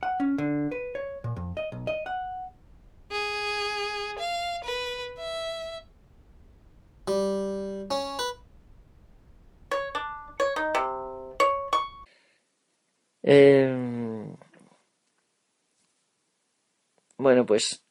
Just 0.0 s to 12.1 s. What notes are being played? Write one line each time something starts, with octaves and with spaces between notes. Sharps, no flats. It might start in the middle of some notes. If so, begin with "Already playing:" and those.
F#5
C#4
D3
B4
C#5
A#2
F2
D#5
B1
D#5
F#5
G#4
F5
B4
E5
G3
C#4
B4
C#5
D4
C#5
D#4
C3
C#5
C#6